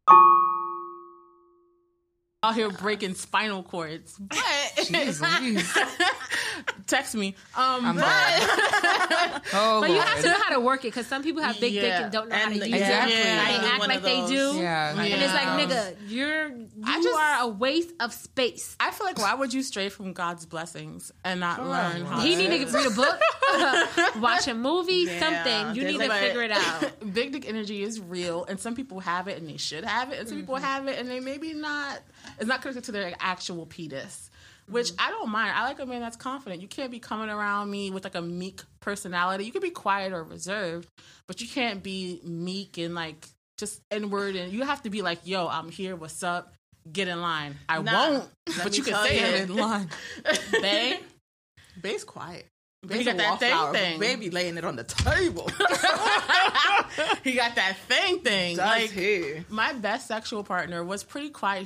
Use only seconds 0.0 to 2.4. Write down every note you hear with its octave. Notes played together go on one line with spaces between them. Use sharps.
F4 A5 C#6 D#6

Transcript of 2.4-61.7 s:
out here breaking spinal cords. But Jeez text me. Um, I'm but- Oh, But you have to know how to work it because some people have big dick and don't know how to And- use Exactly. it. Yeah, And I'm they act like of they do. Yeah, And it's like, nigga, you're you I just- are a waste of space. I feel like why would you stray from God's blessings and not learn how? He to- need to read a book, watch a movie, Yeah, something. You need to like- figure it out. Big dick energy is real, and some people have it and they should have it, and some people mm-hmm. have it and they maybe not. It's not connected to their actual penis, which mm-hmm. I don't mind. I like a man that's confident. You can't be coming around me with like a meek personality. You can be quiet or reserved, but you can't be meek and like just inward. And you have to be like, "Yo, I'm here. What's up? Get in line." I Nah, won't, but you can say it in line, babe. Babe's quiet. He got that thing thing. Baby laying it on the table. he got that thing thing. Does like he? my best sexual partner was pretty quiet.